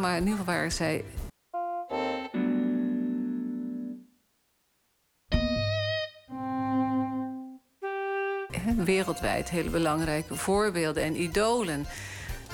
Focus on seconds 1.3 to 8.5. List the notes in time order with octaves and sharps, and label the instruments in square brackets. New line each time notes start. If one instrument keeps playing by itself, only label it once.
[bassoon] F4
[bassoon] D#2 [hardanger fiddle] C4 A4
[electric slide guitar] F#3 G3 A3 B3 D4 F#4
[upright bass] A#3 B3 [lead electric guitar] D#5
[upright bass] G#2
[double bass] C4
[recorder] G4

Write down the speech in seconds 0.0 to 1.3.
Maar in ieder geval waren zij